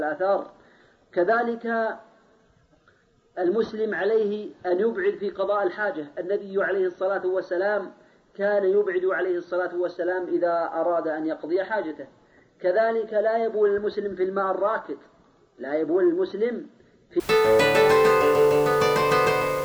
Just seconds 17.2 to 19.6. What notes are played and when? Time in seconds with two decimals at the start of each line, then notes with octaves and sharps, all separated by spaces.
17.29 B3 A4
17.44 A2
17.59 D3 B4
17.75 G3 A4
17.89 G3 C5
18.04 B3 C5
18.21 D3
18.35 D3
18.51 D3
18.66 B3
18.80 B2 D5
18.96 B2 C5
19.11 B3 C5
19.26 B2 C5
19.41 B2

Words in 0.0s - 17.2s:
الآثار. كذلك المسلم عليه أن يبعد في قضاء الحاجة. النبي عليه الصلاة والسلام كان يبعد عليه الصلاة والسلام إذا أراد أن يقضي حاجته. كذلك لا يبول المسلم في الماء الراكد. لا يبول المسلم في